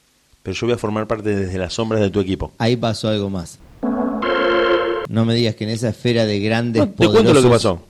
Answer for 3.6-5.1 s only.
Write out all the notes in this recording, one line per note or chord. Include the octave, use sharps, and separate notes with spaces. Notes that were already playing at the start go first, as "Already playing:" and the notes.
A3 B3 C#4
F4 A4 A#4 C5 C#5 C6